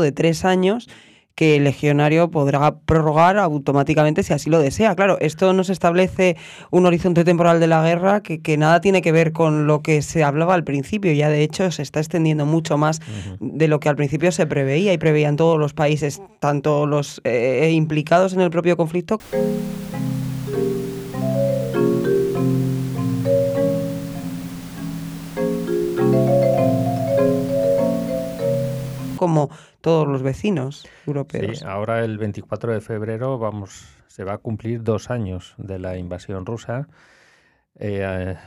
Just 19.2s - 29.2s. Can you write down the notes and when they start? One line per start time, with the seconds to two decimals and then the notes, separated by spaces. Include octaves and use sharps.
19.33 E3 G3 A#3 G#4 C5
19.93 C3 E3 G#3 C4
20.47 G#4
20.53 F3 A#3 C#4 G4 A#4
21.14 C3 G3 C4
21.22 E5
21.34 C#5
21.48 C5
21.61 A#4
21.74 C#3 F3 A#3 C#4 F4 G#4
22.04 G4 A#4
22.35 C3 F3 C4
22.95 A#2 F3 C4
23.25 A#4 C#5
23.55 E3 G#3 C#4 A#4 C#5
24.16 F3 C4
24.76 E3 G#3 C#4
25.37 F3 A#3 C#4 G#4 C5
25.67 F4 G#4
25.97 C3 G3 A#3 C#4 F4 G#4
26.13 C5 E5
26.27 C#5 F5
26.42 C5 E5
26.54 F5
26.58 A#2 F3 C4 C5 E5
26.86 F5
26.96 E5
27.08 C#5
27.18 C#3 F3 C4 G#4 C5
27.49 C#5
27.55 E5
27.63 A#4 C#5
27.78 F3 A#3 C#4 C5 E5
28.09 C5 E5
28.39 C3 E3 A#3 A#4 C#5
28.99 F3 C4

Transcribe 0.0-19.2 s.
de tres años que el legionario podrá prorrogar automáticamente si así lo desea. Claro, esto no se establece un horizonte temporal de la guerra que, que nada tiene que ver con lo que se hablaba al principio. Ya de hecho se está extendiendo mucho más de lo que al principio se preveía y preveían todos los países, tanto los eh, implicados en el propio conflicto